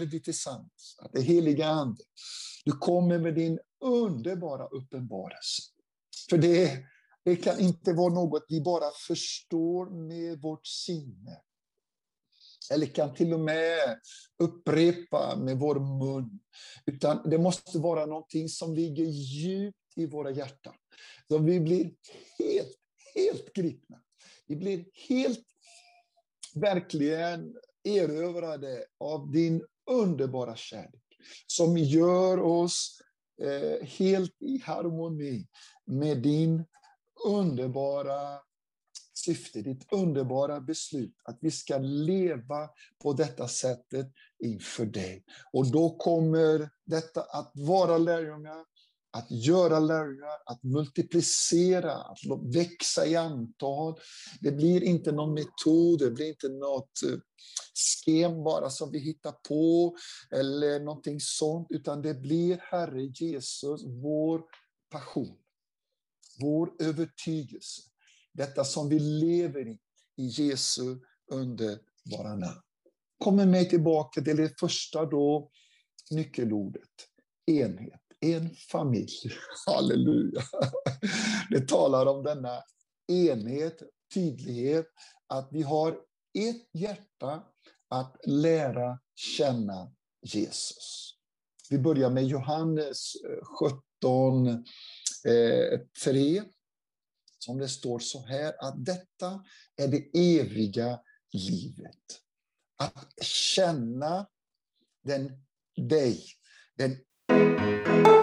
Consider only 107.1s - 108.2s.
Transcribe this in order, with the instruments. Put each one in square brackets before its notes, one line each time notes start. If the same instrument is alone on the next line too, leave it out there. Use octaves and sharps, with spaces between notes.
[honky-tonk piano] E3 G#3 B3
G#2
E3 G#3 B3
[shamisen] A4